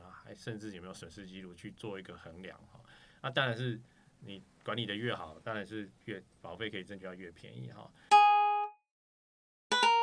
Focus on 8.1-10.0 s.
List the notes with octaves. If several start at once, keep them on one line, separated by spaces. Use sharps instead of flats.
G#4
B4
A#4